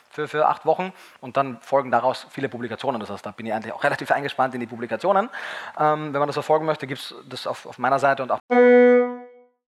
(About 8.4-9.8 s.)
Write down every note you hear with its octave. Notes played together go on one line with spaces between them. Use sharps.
B3